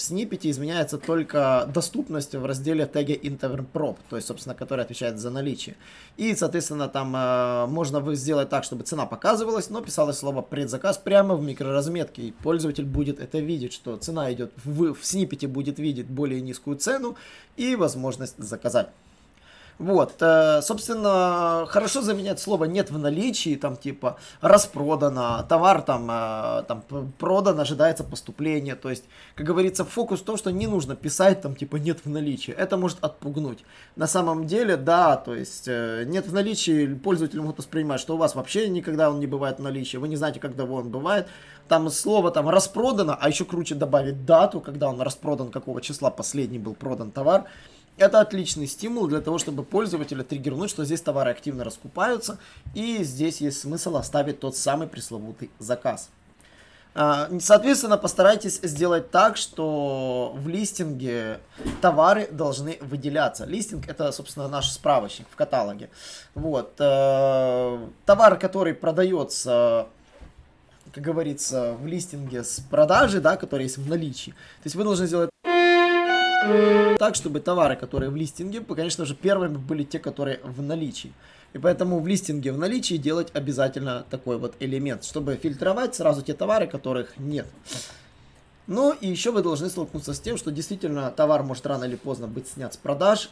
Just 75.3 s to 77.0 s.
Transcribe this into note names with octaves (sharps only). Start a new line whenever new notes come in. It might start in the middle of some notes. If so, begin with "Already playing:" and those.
F4
F#5
G#3 A4